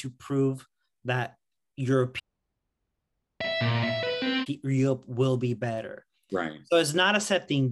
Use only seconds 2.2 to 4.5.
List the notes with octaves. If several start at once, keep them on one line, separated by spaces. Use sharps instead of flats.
E5
A#2
E5
B4
C4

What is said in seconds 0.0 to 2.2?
to prove that Europe,